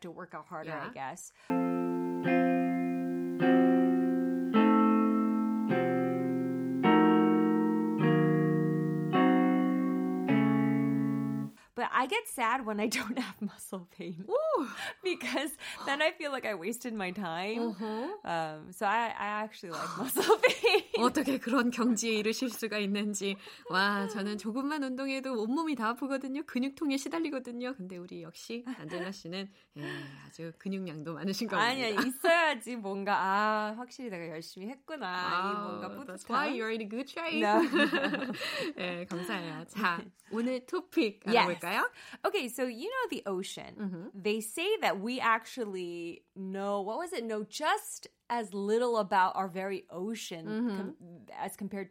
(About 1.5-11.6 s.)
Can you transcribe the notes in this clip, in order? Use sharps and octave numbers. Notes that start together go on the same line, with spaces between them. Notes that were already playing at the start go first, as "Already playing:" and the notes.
Already playing: F3 C4 F4 A4
F3 C4 F4
F3 C4 F#4
A3 C4 D#4 A4
C3 F3 C4 F#4
F3 A3 D#4 F#4 A#4
D#3 F#3 A#3
F#3 C4 D#4 F#4
C#3 A3 C#4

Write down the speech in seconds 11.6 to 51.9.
But I get sad when I don't have muscle pain Ooh. because then I feel like I wasted my time. Uh-huh. Um, so I, I actually like muscle pain. 어떻게 그런 경지에 이르실 수가 있는지. 와, 저는 조금만 운동해도 온몸이 다 아프거든요. 근육통에 시달리거든요. 근데 우리 역시 안젤라 씨는 예, 아주 근육량도 많으신 겁니다. 아니야 있어야지 뭔가 아 확실히 내가 열심히 했구나 이 뭔가 Wow, that's why you're in a good shape. No. 예, 감사해요. 자, 오늘 토픽 Yes. 알아볼까요? Okay, so you know the ocean. Mm-hmm. They say that we actually know, what was it? Know just as little about our very ocean Mm-hmm. com- as compared